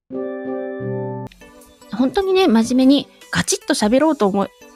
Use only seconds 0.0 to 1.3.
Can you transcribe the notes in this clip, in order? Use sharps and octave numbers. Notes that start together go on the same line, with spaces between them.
C4 G4 D5
C4 G4 D5
B2 G3 D4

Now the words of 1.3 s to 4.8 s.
本当にね、真面目にガチッと喋ろうと思う、